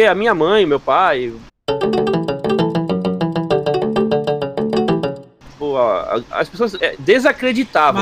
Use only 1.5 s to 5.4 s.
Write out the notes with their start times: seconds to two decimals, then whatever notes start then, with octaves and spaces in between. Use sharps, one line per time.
1.68 C#3 A4
1.81 D2 G4
1.93 D2 F#4
2.07 G4
2.14 E3
2.29 C#3
2.45 D2
2.50 G4
2.59 E3 A4
2.75 E3
2.90 F#2
3.05 F#2
3.21 E3
3.36 E3
3.51 D3 G4
3.67 D3
3.74 F#4
3.82 D2
3.96 D2 G4
4.12 D3
4.28 D3
4.42 C#3
4.58 D2
4.73 D2 F#4
4.88 E3 G4
5.04 C#3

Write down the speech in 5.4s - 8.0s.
pô, as pessoas é, desacreditavam.